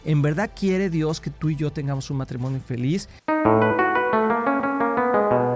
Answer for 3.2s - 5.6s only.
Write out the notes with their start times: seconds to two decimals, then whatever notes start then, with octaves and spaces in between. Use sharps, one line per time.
3.28 D#4
3.45 A2
3.62 B4
3.79 F#4
3.95 B4
4.13 A3
4.30 A#3
4.47 C#4
4.63 C#4
4.80 A#3
4.97 B3
5.14 G#3
5.31 B2